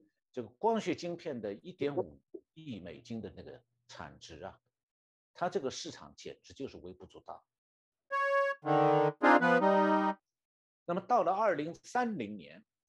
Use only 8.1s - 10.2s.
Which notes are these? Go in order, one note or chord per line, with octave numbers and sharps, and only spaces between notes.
C#5
D3 D#3
C4 D4 D#4 F4 G#4
F3 B3 B4
G3 D#4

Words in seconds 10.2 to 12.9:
那么到了二零三零年，